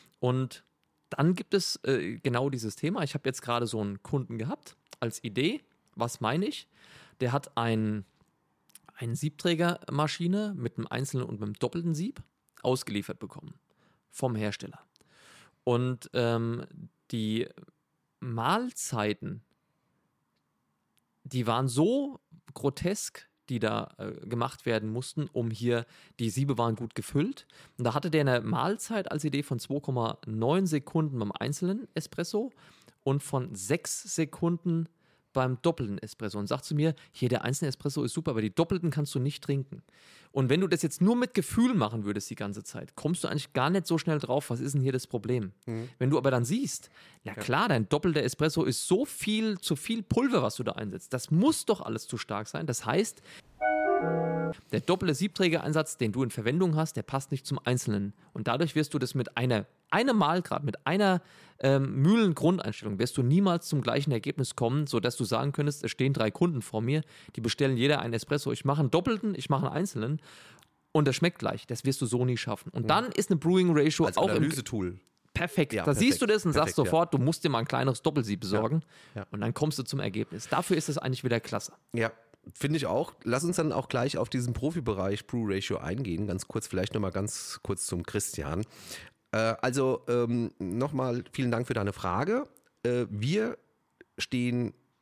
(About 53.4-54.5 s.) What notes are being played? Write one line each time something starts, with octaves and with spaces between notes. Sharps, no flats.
D#4 F#5
F4 G4
D#3 E3 C#4